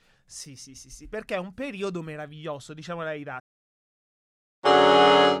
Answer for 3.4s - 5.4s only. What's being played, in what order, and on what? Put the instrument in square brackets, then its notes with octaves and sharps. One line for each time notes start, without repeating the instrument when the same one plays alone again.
[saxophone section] F#2 D3 F#3 G#4